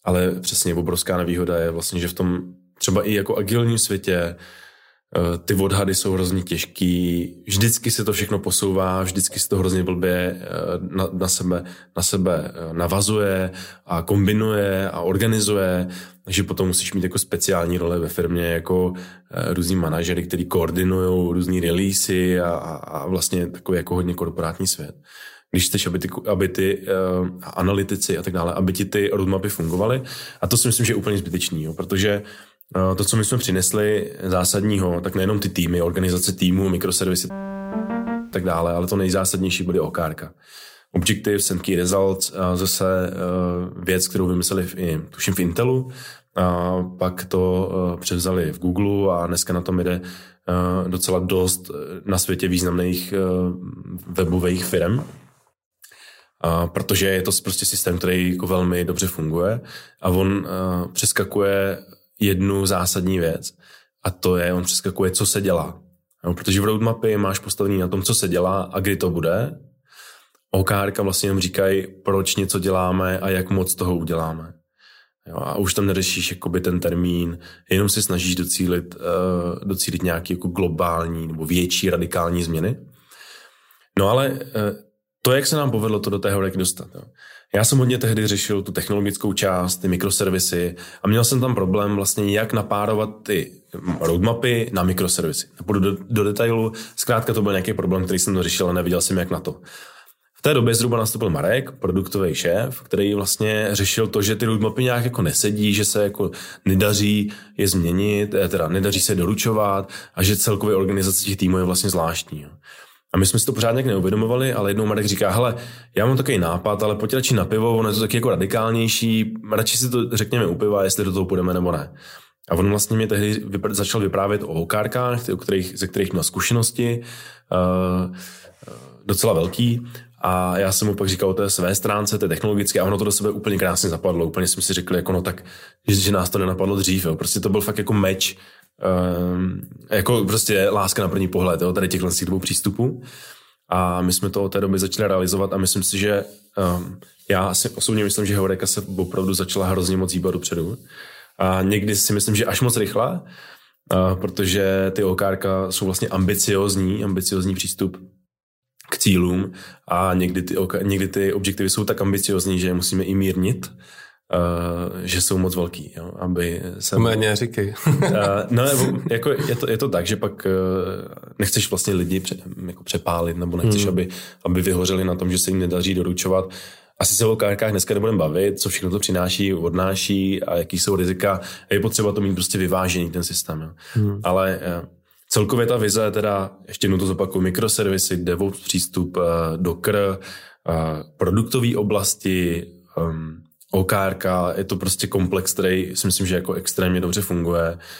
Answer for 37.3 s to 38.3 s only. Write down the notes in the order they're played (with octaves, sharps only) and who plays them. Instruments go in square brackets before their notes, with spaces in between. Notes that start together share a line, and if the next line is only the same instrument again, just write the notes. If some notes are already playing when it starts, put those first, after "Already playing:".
Already playing: [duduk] G3
[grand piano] A3
A#3
A#3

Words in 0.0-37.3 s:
ale přesně obrovská nevýhoda je vlastně, že v tom třeba i jako agilním světě eh, ty odhady jsou hrozně těžký, vždycky se to všechno posouvá, vždycky se to hrozně blbě eh, na, na, sebe, na sebe eh, navazuje a kombinuje a organizuje takže potom musíš mít jako speciální role ve firmě jako e, různí manažery, kteří koordinují různý releasy a, a, vlastně takový jako hodně korporátní svět. Když chceš, aby ty, aby ty uh, analytici a tak dále, aby ti ty roadmapy fungovaly. A to si myslím, že je úplně zbytečný, jo, protože uh, to, co my jsme přinesli zásadního, tak nejenom ty týmy, organizace týmů, mikroservisy a